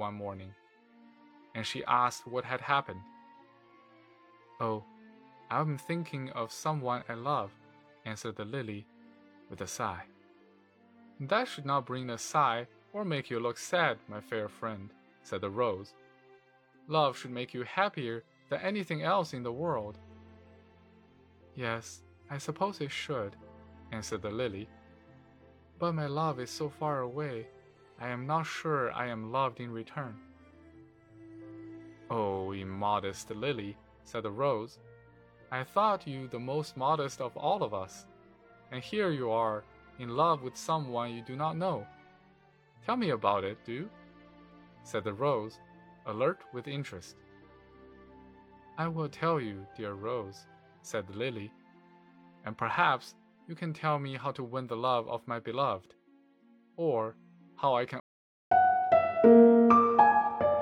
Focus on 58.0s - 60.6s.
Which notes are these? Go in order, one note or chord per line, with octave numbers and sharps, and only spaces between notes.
F#5
E5
A#3
D6
G#5
D5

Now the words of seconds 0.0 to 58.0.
one morning, and she asked what had happened. Oh, I'm thinking of someone I love, answered the lily with a sigh. That should not bring a sigh or make you look sad, my fair friend, said the rose. Love should make you happier than anything else in the world. Yes, I suppose it should, answered the lily. But my love is so far away, I am not sure I am loved in return. Oh, immodest lily, said the rose. I thought you the most modest of all of us, and here you are, in love with someone you do not know. Tell me about it, do? said the rose, alert with interest. I will tell you, dear rose, said the lily, and perhaps you can tell me how to win the love of my beloved, or how I can